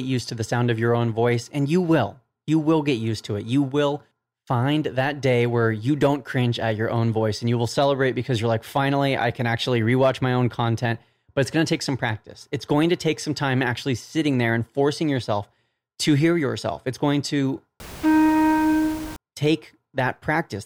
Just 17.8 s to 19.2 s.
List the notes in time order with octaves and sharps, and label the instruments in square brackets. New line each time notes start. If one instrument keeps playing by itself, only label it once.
[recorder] D#4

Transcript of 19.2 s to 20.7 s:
take that practice,